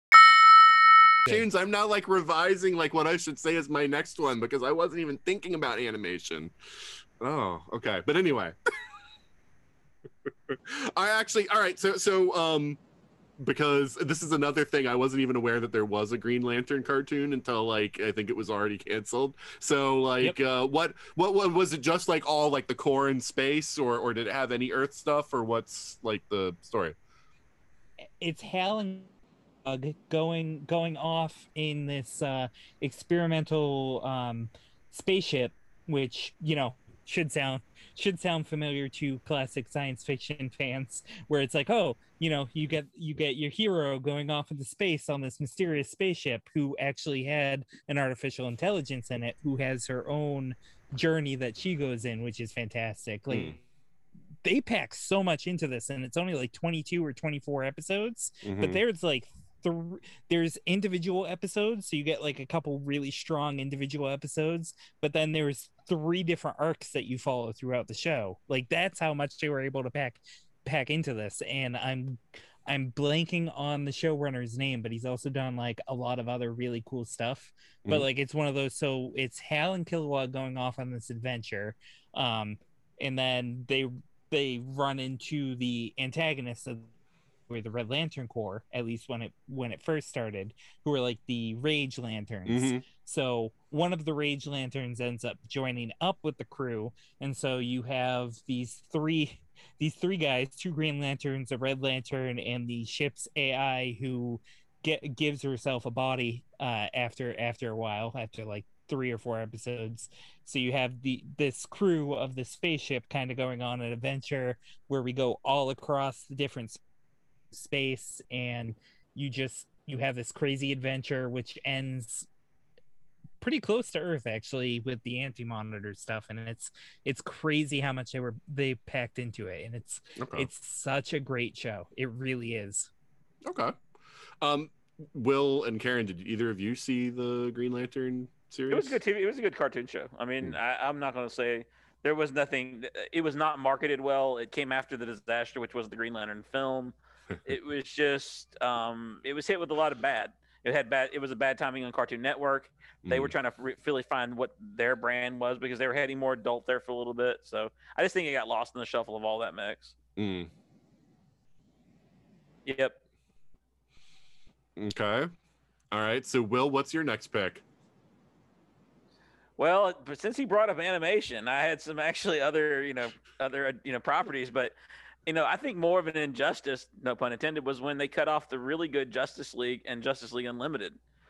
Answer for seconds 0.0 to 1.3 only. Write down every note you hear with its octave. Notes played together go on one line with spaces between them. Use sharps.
E6 A#6 C#7